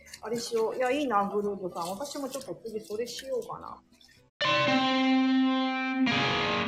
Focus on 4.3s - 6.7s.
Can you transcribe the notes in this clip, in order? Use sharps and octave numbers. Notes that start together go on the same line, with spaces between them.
D5 C6
C4
A#3 G#4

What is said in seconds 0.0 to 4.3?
あれしよう。いや、いいな、グルーブさん。私もちょっと次それしようかな。